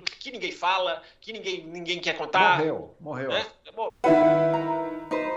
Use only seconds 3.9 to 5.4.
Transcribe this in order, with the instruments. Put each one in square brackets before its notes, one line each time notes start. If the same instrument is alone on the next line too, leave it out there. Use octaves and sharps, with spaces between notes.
[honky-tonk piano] D#3 E4 B4 [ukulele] E5 F#5
[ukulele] A#5
D#4 B4 C5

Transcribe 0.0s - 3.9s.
que ninguém fala, que ninguém, ninguém quer contar. Morreu, morreu. Né?